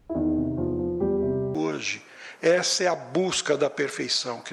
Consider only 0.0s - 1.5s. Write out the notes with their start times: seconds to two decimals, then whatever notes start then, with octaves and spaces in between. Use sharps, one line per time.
0.09 E4
0.15 E2 D#3 D#4
0.36 C3
0.57 E2 F3 F4
0.79 F3
1.00 E2 G3 G4
1.22 C3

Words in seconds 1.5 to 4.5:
hoje. Essa é a busca da perfeição que